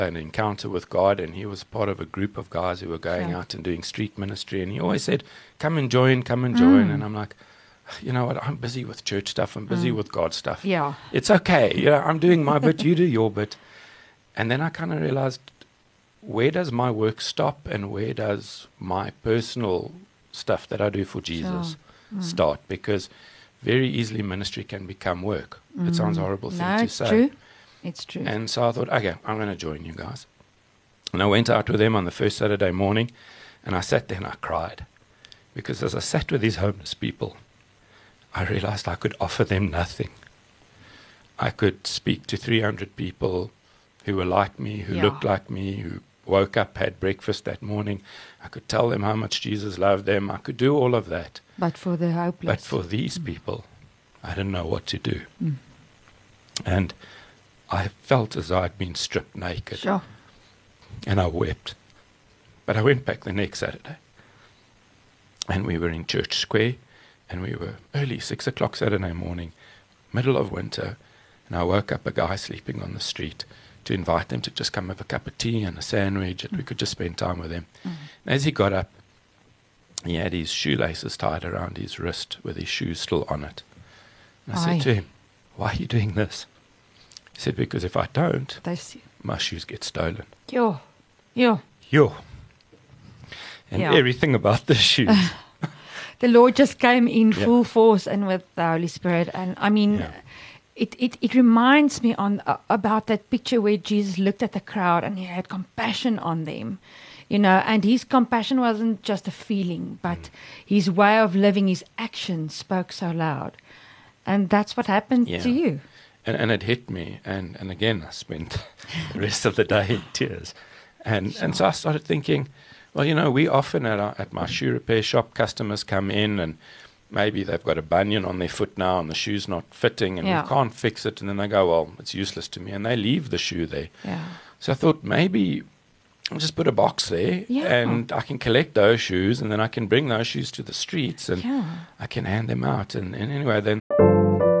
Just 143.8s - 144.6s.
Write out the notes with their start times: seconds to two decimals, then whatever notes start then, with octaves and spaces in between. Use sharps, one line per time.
143.90 D5
143.99 G1 G2 F3 A4 C5
144.40 F3 B4 D5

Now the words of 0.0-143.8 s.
an encounter with God, and he was part of a group of guys who were going out and doing street ministry. And he always said, "Come and join, come and join." And I'm like, you know what? I'm busy with church stuff. I'm busy with God stuff Yeah. it's okay. You know, I'm doing my bit, you do your bit. And then I kind of realized where does my work stop and where does my personal stuff that I do for Jesus mm. start? Because very easily ministry can become work. It mm. sounds a horrible thing No, to it's say. true. It's true. And so I thought, okay, I'm going to join you guys. And I went out with them on the first Saturday morning and I sat there and I cried. Because as I sat with these homeless people, I realized I could offer them nothing. I could speak to 300 people who were like me, who Yeah. looked like me, who woke up, had breakfast that morning. I could tell them how much Jesus loved them. I could do all of that. but for the hopeless. But for these mm. people, I didn't know what to do. Mm. And I felt as though I'd been stripped naked. Sure. And I wept. But I went back the next Saturday. And we were in Church Square. And we were early, six o'clock Saturday morning, middle of winter. And I woke up a guy sleeping on the street to invite them to just come have a cup of tea and a sandwich. And we could just spend time with them. And as he got up, he had his shoelaces tied around his wrist with his shoes still on it. And I Aye. said to him, Why are you doing this? He said, Because if I don't, my shoes get stolen. yo. Yo. Yo. And Yeah. everything about the shoes. The Lord just came in Yeah. full force and with the Holy Spirit. And I mean, Yeah. It, it, it reminds me on uh, about that picture where Jesus looked at the crowd and he had compassion on them. You know, and his compassion wasn't just a feeling, but his way of living, his actions spoke so loud. And that's what happened Yeah. to you. and, and it hit me. And, and again, I spent the rest of the day in tears. And, and so I started thinking, well, you know, we often at, our, at my shoe repair shop, customers come in and maybe they've got a bunion on their foot now and the shoe's not fitting and Yeah. we can't fix it. And then they go, well, it's useless to me. And they leave the shoe there. Yeah. So I thought maybe I'll just put a box there Yeah. and I can collect those shoes and then I can bring those shoes to the streets and Yeah. I can hand them out. And, and anyway, then